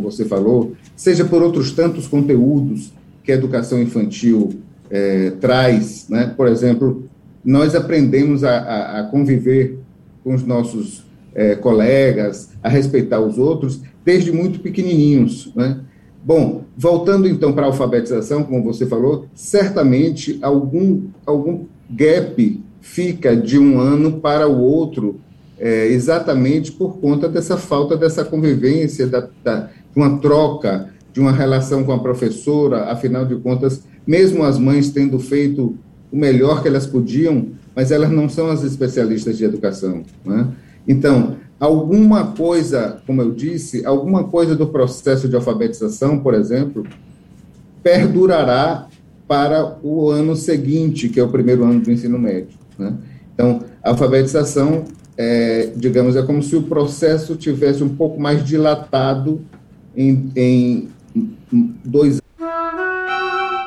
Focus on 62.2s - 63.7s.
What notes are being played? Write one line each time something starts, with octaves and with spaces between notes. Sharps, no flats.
E4
F#4
G5 E6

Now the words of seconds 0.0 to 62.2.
você falou, seja por outros tantos conteúdos que a educação infantil é, traz, né? Por exemplo, nós aprendemos a, a, a conviver com os nossos é, colegas, a respeitar os outros desde muito pequenininhos, né? Bom, voltando então para a alfabetização, como você falou, certamente algum, algum gap fica de um ano para o outro, é, exatamente por conta dessa falta dessa convivência, da, da, uma troca, de uma relação com a professora, afinal de contas, mesmo as mães tendo feito o melhor que elas podiam, mas elas não são as especialistas de educação. Né? Então, alguma coisa, como eu disse, alguma coisa do processo de alfabetização, por exemplo, perdurará para o ano seguinte, que é o primeiro ano do ensino médio. Né? Então, a alfabetização, é, digamos, é como se o processo tivesse um pouco mais dilatado em, em dois